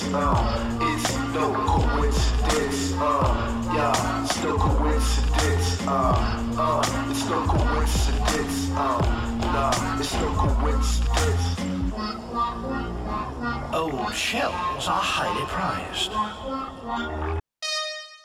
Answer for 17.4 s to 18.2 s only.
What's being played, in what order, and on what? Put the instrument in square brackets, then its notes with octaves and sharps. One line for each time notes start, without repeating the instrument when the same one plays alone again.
[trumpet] D#5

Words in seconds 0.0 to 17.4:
Uh, it's no coincidence. Uh, yeah, it's no coincidence. Uh, uh, it's no coincidence. Uh, nah, it's no coincidence. Old shells are highly prized.